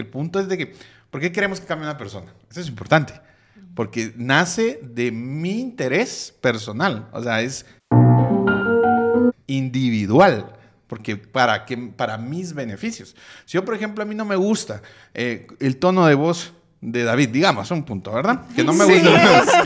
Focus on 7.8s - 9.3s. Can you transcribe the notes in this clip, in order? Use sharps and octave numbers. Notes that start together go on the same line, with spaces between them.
B1
C4
G3
F6
A#3
F#5
A#4
B3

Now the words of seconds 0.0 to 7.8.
el punto es de que, ¿por qué queremos que cambie una persona? Eso es importante, porque nace de mi interés personal, o sea, es